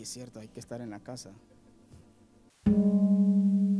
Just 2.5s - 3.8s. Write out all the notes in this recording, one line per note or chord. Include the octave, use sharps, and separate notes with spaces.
G3 G#3